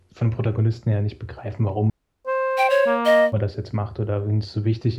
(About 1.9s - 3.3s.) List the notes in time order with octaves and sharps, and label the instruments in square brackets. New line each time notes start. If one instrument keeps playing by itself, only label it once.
[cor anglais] C5
[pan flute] G5
C#5
[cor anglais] A#3
[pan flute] D#5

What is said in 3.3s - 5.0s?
er das jetzt macht oder wenn es so wichtig